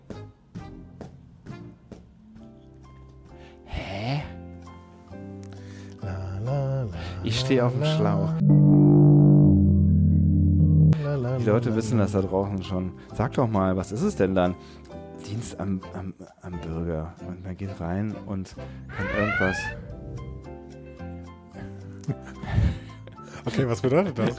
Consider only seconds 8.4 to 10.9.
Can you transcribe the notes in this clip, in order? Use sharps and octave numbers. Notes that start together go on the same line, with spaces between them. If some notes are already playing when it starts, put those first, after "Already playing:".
Already playing: D3 G3
D4
F4
D3
G3
F2
D#3
A#3
D4
F2
D#3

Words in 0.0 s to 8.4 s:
Hä? La, la, la, Ich stehe auf dem la, Schlauch.